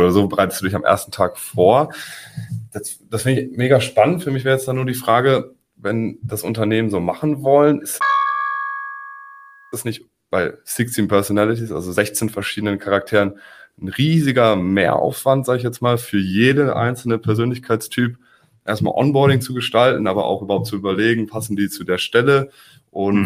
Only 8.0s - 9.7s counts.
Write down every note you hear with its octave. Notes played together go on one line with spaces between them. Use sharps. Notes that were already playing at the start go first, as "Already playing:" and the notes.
C#6 D6 G#6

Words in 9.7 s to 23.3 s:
das nicht bei 16 Personalities, also 16 verschiedenen Charakteren, ein riesiger Mehraufwand, sage ich jetzt mal, für jede einzelne Persönlichkeitstyp erstmal Onboarding zu gestalten, aber auch überhaupt zu überlegen, passen die zu der Stelle und mhm.